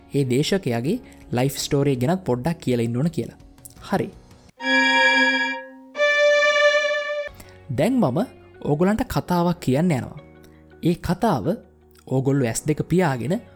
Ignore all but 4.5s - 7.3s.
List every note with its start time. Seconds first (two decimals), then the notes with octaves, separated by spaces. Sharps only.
4.62 C4 A#5 G#6 D7
5.97 D5